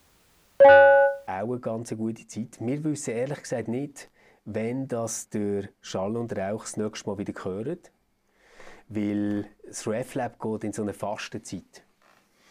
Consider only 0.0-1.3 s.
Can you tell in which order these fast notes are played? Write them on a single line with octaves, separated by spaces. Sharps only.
C#5 G#5 F#6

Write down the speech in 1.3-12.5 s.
eine ganz gute Zeit. Wir wissen ehrlich gesagt nicht, wenn das der Schall und Rauch das nächste Mal wieder gehört. Weil das RefLab geht in so eine Fastenzeit.